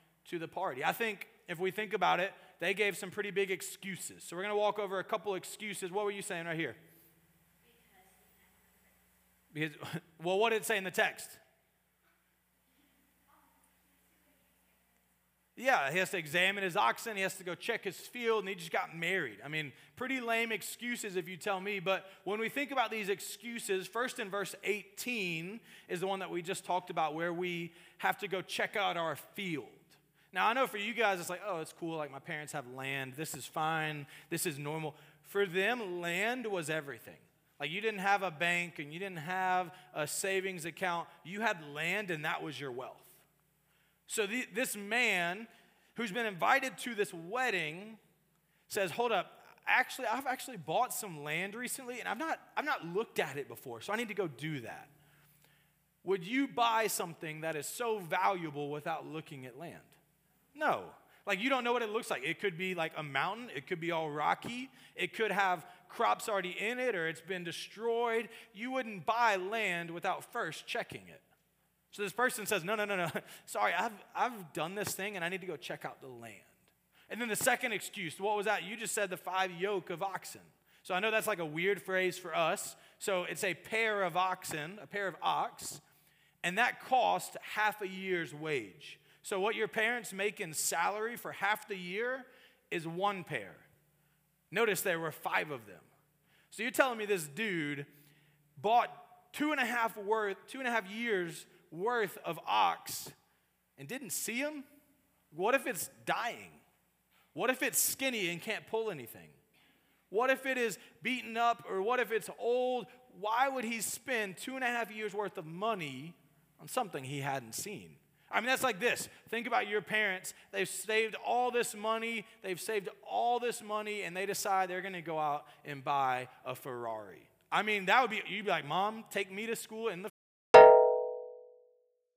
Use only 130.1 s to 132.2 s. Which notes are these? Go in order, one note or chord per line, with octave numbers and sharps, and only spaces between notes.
A4 B4 D#5 E5 G5 A#5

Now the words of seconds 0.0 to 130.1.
to the party? I think if we think about it, they gave some pretty big excuses. So, we're going to walk over a couple excuses. What were you saying right here? Because, well, what did it say in the text? Yeah, he has to examine his oxen, he has to go check his field, and he just got married. I mean, pretty lame excuses if you tell me. But when we think about these excuses, first in verse 18 is the one that we just talked about where we have to go check out our field. Now, I know for you guys, it's like, oh, it's cool. Like, my parents have land. This is fine. This is normal. For them, land was everything. Like, you didn't have a bank and you didn't have a savings account. You had land, and that was your wealth. So the, this man who's been invited to this wedding says, Hold up, actually, I've actually bought some land recently, and I've not, I've not looked at it before, so I need to go do that. Would you buy something that is so valuable without looking at land? No. Like, you don't know what it looks like. It could be like a mountain, it could be all rocky, it could have crops already in it, or it's been destroyed. You wouldn't buy land without first checking it. So this person says, No, no, no, no. Sorry, I've, I've done this thing and I need to go check out the land. And then the second excuse, what was that? You just said the five yoke of oxen. So I know that's like a weird phrase for us. So it's a pair of oxen, a pair of ox, and that cost half a year's wage. So what your parents make in salary for half the year is one pair. Notice there were five of them. So you're telling me this dude bought two and a half worth, two and a half years worth of ox and didn't see him? What if it's dying? What if it's skinny and can't pull anything? What if it is beaten up or what if it's old? Why would he spend two and a half years worth of money on something he hadn't seen? I mean, that's like this. Think about your parents. They've saved all this money, they've saved all this money, and they decide they're going to go out and buy a Ferrari. I mean, that would be, you'd be like, Mom, take me to school in the